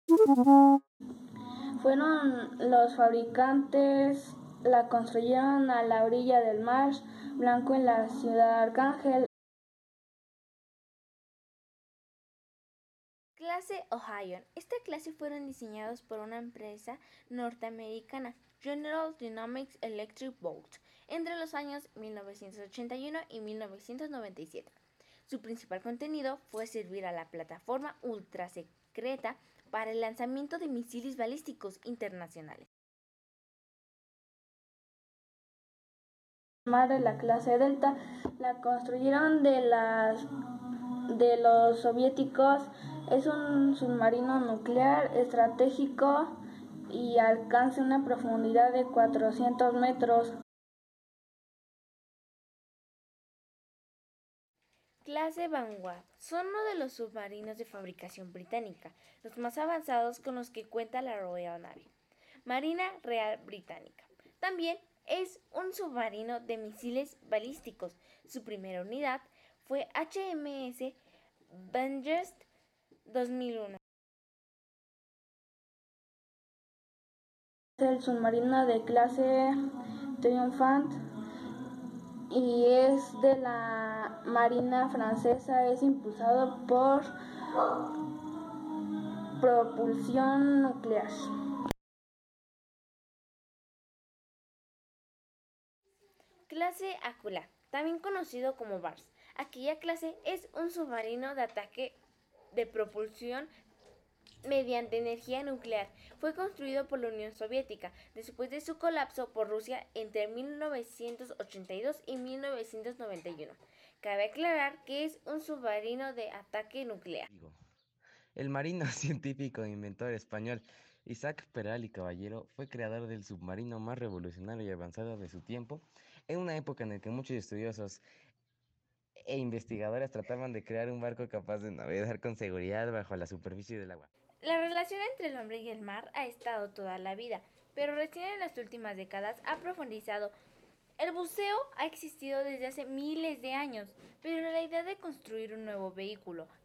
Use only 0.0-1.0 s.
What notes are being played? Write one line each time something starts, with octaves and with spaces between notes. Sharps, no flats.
E4
A4
C#4
B3
C#4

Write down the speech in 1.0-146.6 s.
Fueron los fabricantes, la construyeron a la orilla del mar Blanco en la ciudad de Arcángel. Clase Ohio. Esta clase fueron diseñados por una empresa norteamericana, General Dynamics Electric Boat, entre los años 1981 y 1997. Su principal contenido fue servir a la plataforma ultra secreta para el lanzamiento de misiles balísticos internacionales. De la clase Delta la construyeron de las de los soviéticos. Es un submarino nuclear estratégico y alcanza una profundidad de 400 metros. Clase Vanguard son uno de los submarinos de fabricación británica, los más avanzados con los que cuenta la Royal Navy, Marina Real Británica. También es un submarino de misiles balísticos. Su primera unidad fue HMS Bangerst 2001. el submarino de clase Triumphant y es de la Marina Francesa, es impulsado por propulsión nuclear. Clase Acula, también conocido como BARS. Aquella clase es un submarino de ataque de propulsión mediante energía nuclear. Fue construido por la Unión Soviética después de su colapso por Rusia entre 1982 y 1991. Cabe aclarar que es un submarino de ataque nuclear. El marino científico e inventor español Isaac Peral y Caballero fue creador del submarino más revolucionario y avanzado de su tiempo, en una época en la que muchos estudiosos e investigadores trataban de crear un barco capaz de navegar con seguridad bajo la superficie del agua. La relación entre el hombre y el mar ha estado toda la vida, pero recién en las últimas décadas ha profundizado. El buceo ha existido desde hace miles de años, pero la idea de construir un nuevo vehículo